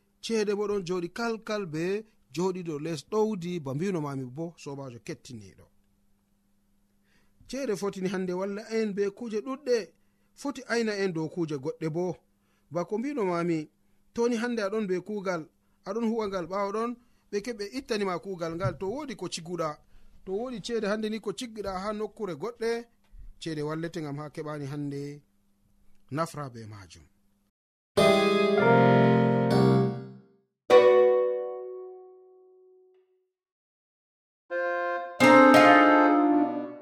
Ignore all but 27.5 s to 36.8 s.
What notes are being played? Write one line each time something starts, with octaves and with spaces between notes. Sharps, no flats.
E3 G3 G#3 G4 G#4 D#5
C3 F3 A3 A#4 D5 F5
C2 F#5
F#4 B4 D5
F4 C5
C4 D4 G#4 A4 C5 A#5
D#4 F4
B2